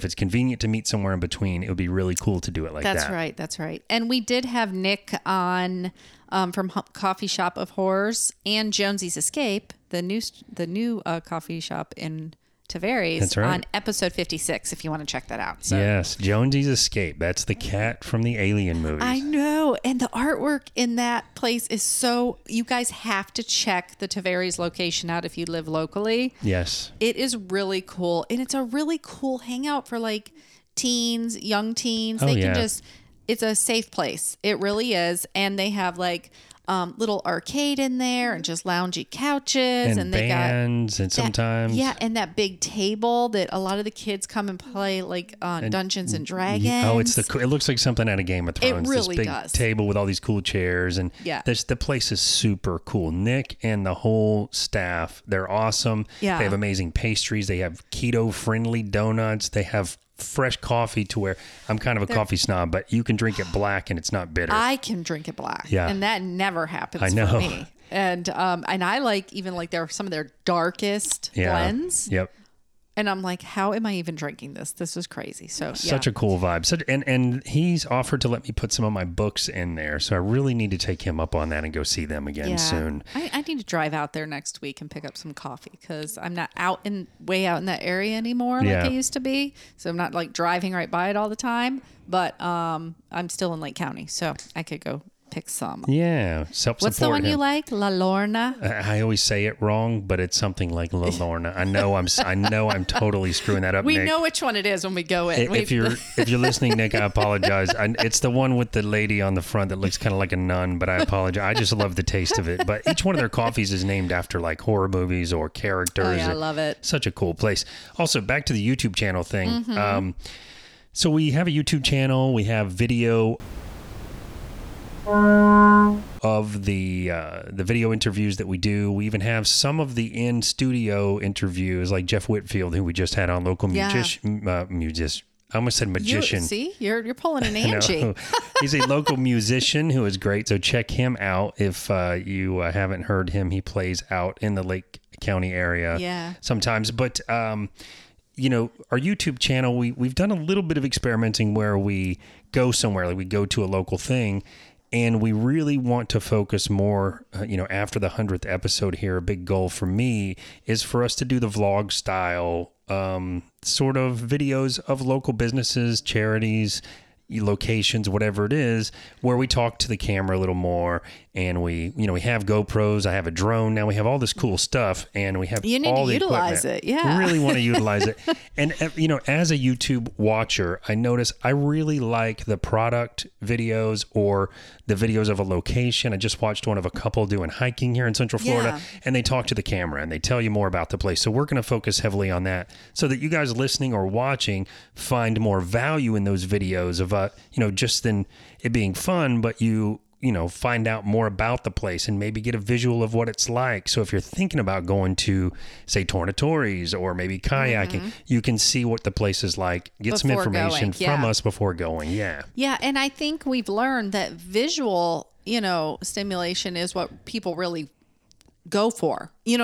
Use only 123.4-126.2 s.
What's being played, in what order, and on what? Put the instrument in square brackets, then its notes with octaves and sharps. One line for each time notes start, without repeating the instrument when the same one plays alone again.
[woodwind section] G#3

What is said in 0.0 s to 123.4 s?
it's convenient to meet somewhere in between, it would be really cool to do it like That's that. That's right. That's right. And we did have Nick on um, from Hu- Coffee Shop of Horrors and Jonesy's Escape, the new the new uh, coffee shop in Tavares, right. on episode fifty six. If you want to check that out. So. Yes, Jonesy's Escape. That's the cat from the Alien movie. I know. And the artwork in that place is so. You guys have to check the Tavares location out if you live locally. yes. It is really cool. And it's a really cool hangout for like teens, young teens. Oh, they yeah. can just, it's a safe place. It really is. And they have like um, little arcade in there and just loungy couches. And, And, they got. and that- sometimes yeah, and that big table that a lot of the kids come and play, like uh, Dungeons and Dragons. Oh, it's the. It looks like something out of Game of Thrones. It really this big does. table with all these cool chairs, and Yeah. this the place is super cool. Nick and the whole staff, they're awesome. Yeah. they have amazing pastries. They have keto friendly donuts. They have fresh coffee to where I'm kind of a coffee snob, but you can drink it black and it's not bitter. I can drink it black. Yeah. And that never happens I know. for me. And um and I like even like their some of their darkest yeah. blends. Yep. And I'm like, how am I even drinking this? This is crazy. So Such yeah. a cool vibe. Such and and he's offered to let me put some of my books in there, so I really need to take him up on that and go see them again yeah. soon. I, I need to drive out there next week and pick up some coffee because I'm not out in way out in that area anymore Yeah. like I used to be. So I'm not like driving right by it all the time. But um, I'm still in Lake County, so I could go pick some. Yeah, self What's the one you like? La Lorna. I I always say it wrong, but it's something like La Lorna. I know I'm I know I'm totally screwing that up. We Nick. know which one it is when we go in. I- We- If you're if you're listening, Nick, I apologize. I, it's the one with the lady on the front that looks kind of like a nun, but I apologize. I just love the taste of it. But each one of their coffees is named after like horror movies or characters. Oh, yeah, I love it. Such a cool place. Also, back to the YouTube channel thing. Mm-hmm. Um, so we have a YouTube channel. We have video